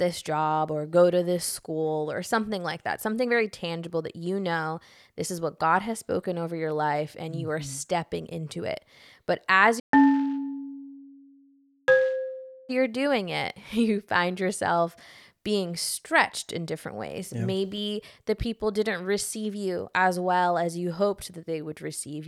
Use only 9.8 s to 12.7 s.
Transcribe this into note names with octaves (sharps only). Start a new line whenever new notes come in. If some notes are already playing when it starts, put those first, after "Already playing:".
C#4
C5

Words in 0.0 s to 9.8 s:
this job or go to this school or something like that. Something very tangible that you know this is what God has spoken over your life and you are mm-hmm. stepping into it. But as